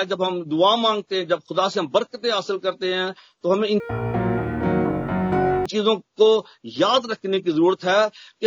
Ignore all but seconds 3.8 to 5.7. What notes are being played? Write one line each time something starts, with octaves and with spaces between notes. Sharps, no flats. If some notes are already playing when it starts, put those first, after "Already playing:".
Already playing: A#4
A#1
A#2 F#3 A#3
D#2
D#3 F#3 A#3
F#1
F#2 F#3
F#1 F#4